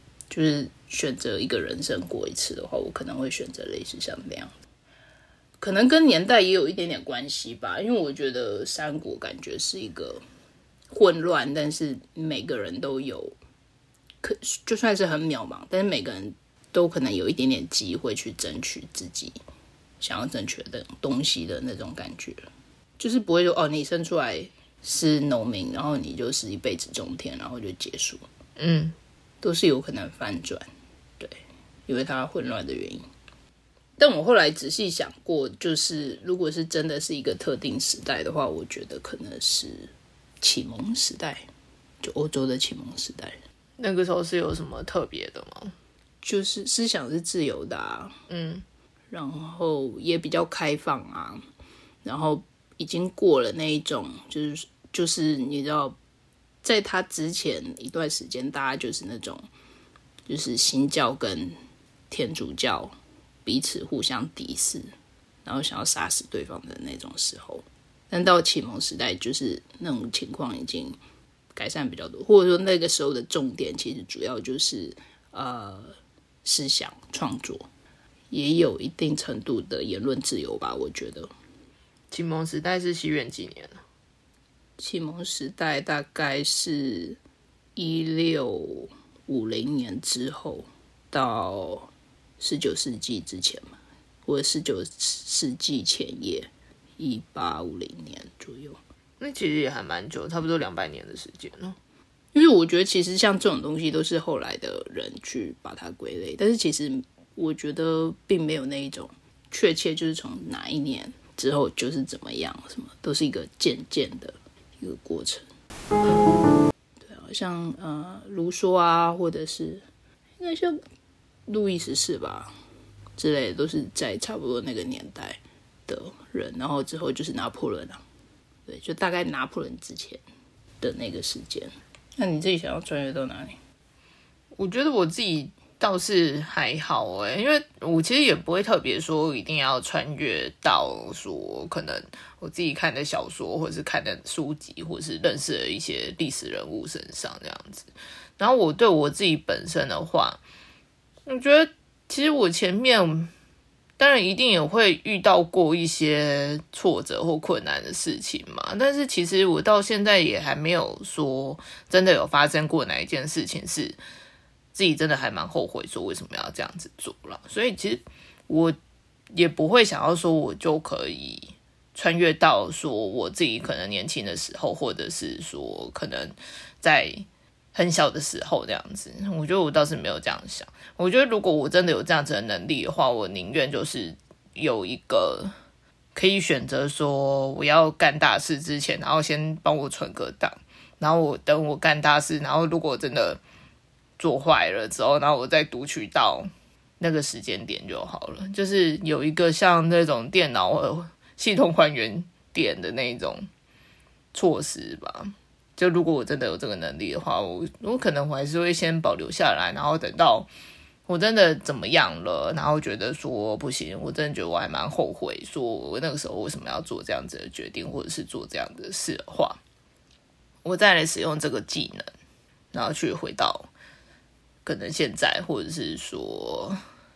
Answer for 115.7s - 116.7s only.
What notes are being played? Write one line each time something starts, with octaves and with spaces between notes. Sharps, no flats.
G#3 G#4
G#4
F3
G#4
F3 E4
D3 D4